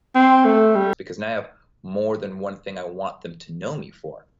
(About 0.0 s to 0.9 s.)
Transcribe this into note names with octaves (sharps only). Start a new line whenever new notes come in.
C4
A3
G3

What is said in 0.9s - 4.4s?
because now I have more than one thing I want them to know me for,